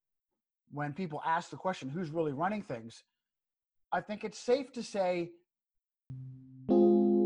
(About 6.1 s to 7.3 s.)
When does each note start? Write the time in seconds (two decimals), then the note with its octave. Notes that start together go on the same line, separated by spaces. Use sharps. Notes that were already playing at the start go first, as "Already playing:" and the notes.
Already playing: C3
6.69 G#3 C4 F4 G#4